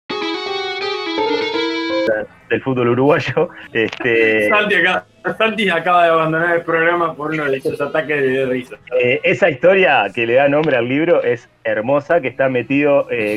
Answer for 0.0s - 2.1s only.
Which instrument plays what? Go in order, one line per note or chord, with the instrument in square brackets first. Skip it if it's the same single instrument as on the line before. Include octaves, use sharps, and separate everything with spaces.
[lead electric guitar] F#4 [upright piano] G#4
[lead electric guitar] E4
F#4
[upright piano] G4
[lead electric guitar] G4 [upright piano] G#4
[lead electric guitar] F#4
E4
[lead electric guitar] D#4 [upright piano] A4
[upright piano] A#4
[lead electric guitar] D4 [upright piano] A4
[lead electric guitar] D#4
[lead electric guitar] E4 [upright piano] A#4
[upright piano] C5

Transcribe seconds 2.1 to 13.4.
del fútbol uruguayo. Este, Santi, acá- Santi acaba de abandonar el programa por uno de esos ataques de risa. Eh, esa historia que le da nombre al libro es hermosa, que está metido eh,